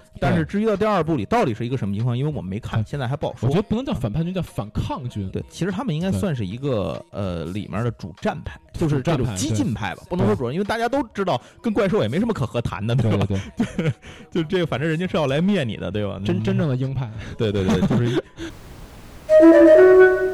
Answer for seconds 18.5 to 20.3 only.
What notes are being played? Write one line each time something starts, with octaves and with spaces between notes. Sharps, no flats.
D#5
E4
D5
D#5
F#4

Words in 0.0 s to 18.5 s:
但是至于到第二部里到底是一个什么情况，因为我们没看，现在还不好说。我觉得不能叫反叛军，叫反抗军。对，其实他们应该算是一个呃里面的主战派，就是这种激进派吧，不能说主，因为大家都知道跟怪兽也没什么可和谈的，对吧？对对，就这个，反正人家是要来灭你的，对吧？真真正的鹰派， 对对对，就是